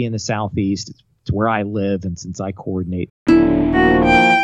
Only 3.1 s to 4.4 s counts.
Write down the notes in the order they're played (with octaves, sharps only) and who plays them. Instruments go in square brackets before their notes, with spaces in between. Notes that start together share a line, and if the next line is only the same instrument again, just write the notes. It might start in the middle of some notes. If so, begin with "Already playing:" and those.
[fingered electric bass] D#1 B3 D4 [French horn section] D3 F#3 [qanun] E4
[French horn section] F3 A#3 [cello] F#4
[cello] G5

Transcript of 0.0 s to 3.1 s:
in the southeast. It's where I live, and since I coordinate